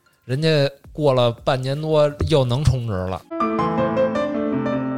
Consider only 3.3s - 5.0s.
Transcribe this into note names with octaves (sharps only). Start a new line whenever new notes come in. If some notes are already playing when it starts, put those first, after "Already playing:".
Already playing: E4
A3 D6
E3 C6
A2 C5
C4 C5
D4 D5
A3
C3
D5
C3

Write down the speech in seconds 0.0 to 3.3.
人家过了半年多又能充值了。